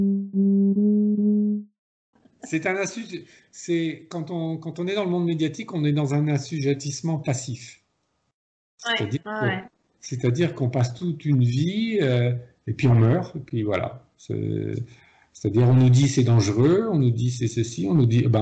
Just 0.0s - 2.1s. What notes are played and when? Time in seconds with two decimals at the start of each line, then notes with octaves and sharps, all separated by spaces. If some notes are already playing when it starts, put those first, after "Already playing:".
Already playing: G3
0.35 G3
0.76 G#3
1.18 G#3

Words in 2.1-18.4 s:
C'est un c'est quand on, quand on est dans le monde médiatique, on est dans un assujettissement passif. C'est-à-dire qu'on passe toute une vie euh, et puis on meurt, et puis voilà. C'est-à-dire on nous dit c'est dangereux, on nous dit c'est ceci, on nous dit, ben